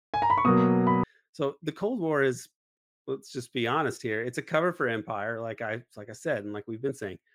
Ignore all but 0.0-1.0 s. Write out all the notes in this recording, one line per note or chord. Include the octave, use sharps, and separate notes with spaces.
G#5
A#5
B5
C#6
B2 F#3 A#3 D#6
B5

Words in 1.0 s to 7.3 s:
So the Cold War is. Let's just be honest here. It's a cover for empire, like I like I said, and like we've been saying.